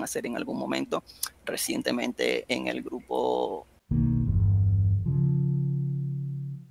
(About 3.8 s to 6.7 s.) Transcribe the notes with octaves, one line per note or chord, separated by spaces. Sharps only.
E1 B1 D#3 A#3
G1 E2
C#3 F3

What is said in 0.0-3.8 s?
hacer en algún momento. Recientemente en el grupo